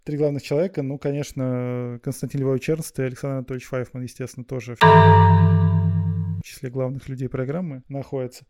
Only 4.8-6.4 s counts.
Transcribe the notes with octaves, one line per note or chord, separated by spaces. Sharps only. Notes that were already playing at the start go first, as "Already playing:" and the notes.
G2 D#3 E3 A4 A#5 D6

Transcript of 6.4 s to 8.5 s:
числе главных людей программы находятся.